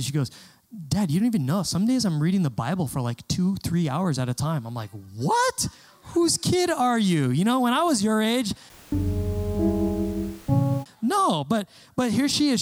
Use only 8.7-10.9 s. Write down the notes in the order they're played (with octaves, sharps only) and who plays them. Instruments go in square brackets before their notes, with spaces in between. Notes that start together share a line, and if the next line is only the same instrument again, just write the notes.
[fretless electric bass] E1 F#2 D4 [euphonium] G#3
[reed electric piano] G3 E4
[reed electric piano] A2 E3 [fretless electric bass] C3 [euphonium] C#4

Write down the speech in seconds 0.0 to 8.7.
And she goes, Dad, you don't even know. Some days I'm reading the Bible for like two, three hours at a time. I'm like, what? Whose kid are you? You know, when I was your age,